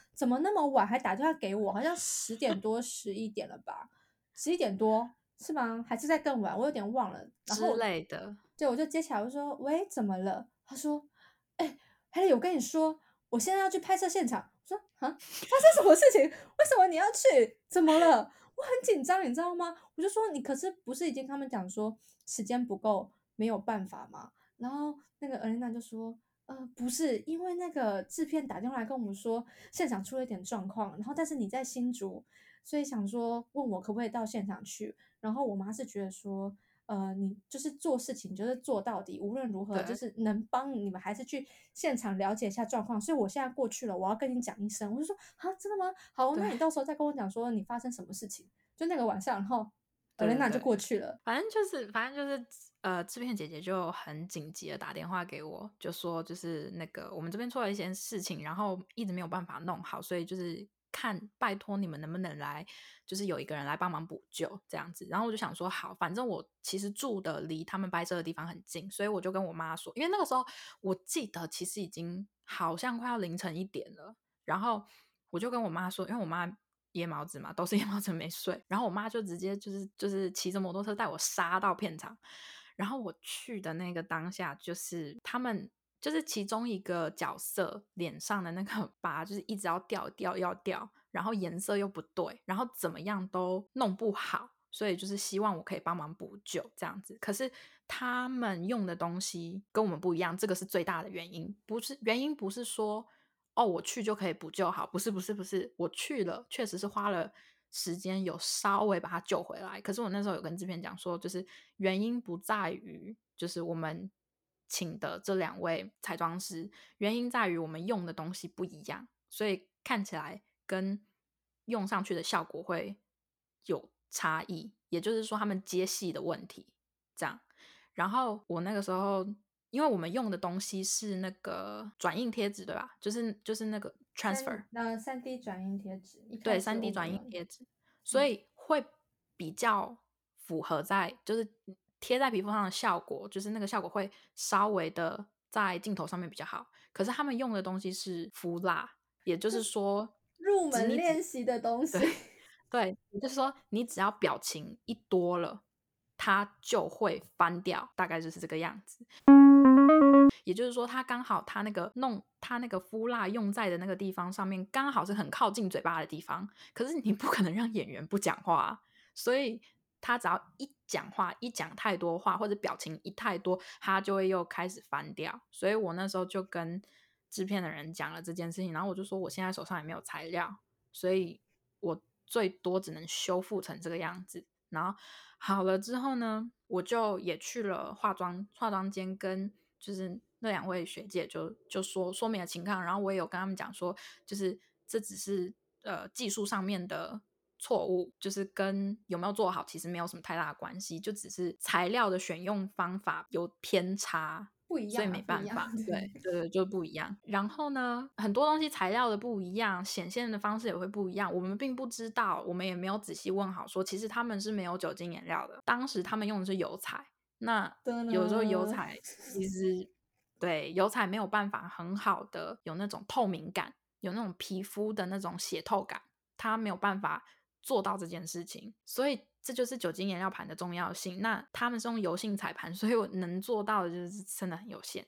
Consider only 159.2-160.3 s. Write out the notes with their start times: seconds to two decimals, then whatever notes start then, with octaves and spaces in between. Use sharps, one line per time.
159.28 C#4
159.65 C4
159.77 C#4
159.89 D#4
160.01 C#4
160.13 C#4